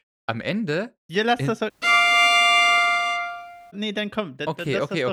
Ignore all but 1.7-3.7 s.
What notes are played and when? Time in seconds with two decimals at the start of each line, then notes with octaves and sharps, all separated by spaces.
1.83 F5 D6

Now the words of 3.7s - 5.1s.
Nee, dann komm. Dann, okay, lass okay, das okay.